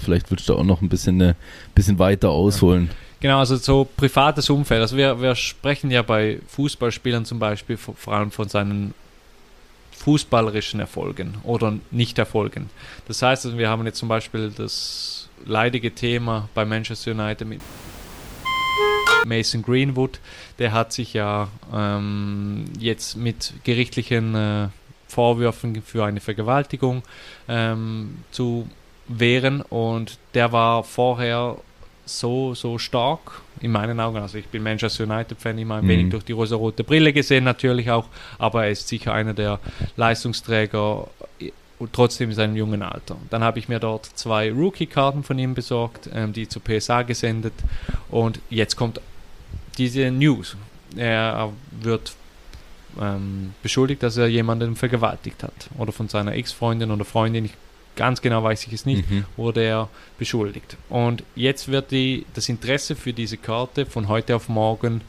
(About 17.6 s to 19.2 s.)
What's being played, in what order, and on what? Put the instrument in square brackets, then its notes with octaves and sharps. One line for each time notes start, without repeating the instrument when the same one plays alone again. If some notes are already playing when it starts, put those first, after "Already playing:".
[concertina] C6
[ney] G#4
[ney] A4 [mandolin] A#4 D#6 F6